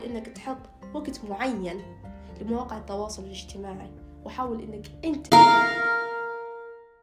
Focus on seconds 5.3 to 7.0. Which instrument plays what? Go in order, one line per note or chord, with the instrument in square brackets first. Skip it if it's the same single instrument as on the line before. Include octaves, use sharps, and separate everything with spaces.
[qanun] A#4 F5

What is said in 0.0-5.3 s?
إنك تحط وقت معين لمواقع التواصل الاجتماعي وحاول إنك أنت